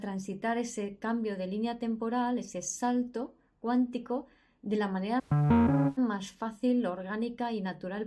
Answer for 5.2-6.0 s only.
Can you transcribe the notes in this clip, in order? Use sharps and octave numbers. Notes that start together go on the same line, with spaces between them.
D3
F2 A#3
D3 C#4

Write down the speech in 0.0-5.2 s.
transitar ese cambio de línea temporal, ese salto cuántico, de la manera